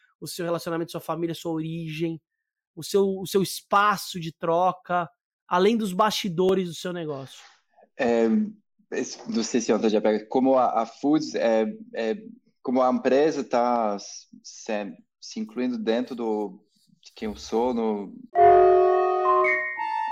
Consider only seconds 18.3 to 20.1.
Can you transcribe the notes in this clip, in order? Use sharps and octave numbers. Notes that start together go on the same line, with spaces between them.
F#4 G#4 D#5 F5
C6
A#6 C7 C#7
A5 A#5